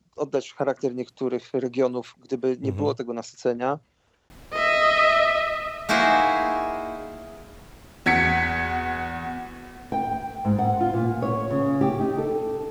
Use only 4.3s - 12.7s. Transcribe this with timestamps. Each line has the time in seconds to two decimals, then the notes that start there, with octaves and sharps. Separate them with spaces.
4.53 D#5 E5
5.89 A#3 D#4 E4 F#4 G#4 C5
8.06 E2 F#4 G#6 B6 C#7
9.92 G5
10.45 G#2
10.59 F#5
10.81 F4
10.93 A#2
11.22 C#5
11.51 C#3
11.81 G4
12.00 D#4
12.18 A4